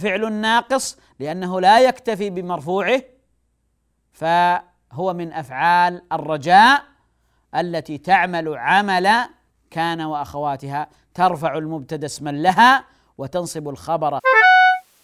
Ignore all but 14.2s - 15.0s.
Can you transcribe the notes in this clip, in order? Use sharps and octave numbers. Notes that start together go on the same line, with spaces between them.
C5
A4
F#5